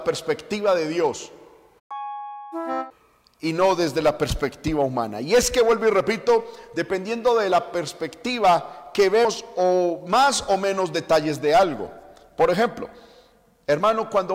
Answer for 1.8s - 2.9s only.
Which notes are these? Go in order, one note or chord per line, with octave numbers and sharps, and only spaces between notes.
G#5 C#6
E4
C4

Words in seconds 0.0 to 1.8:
perspectiva de Dios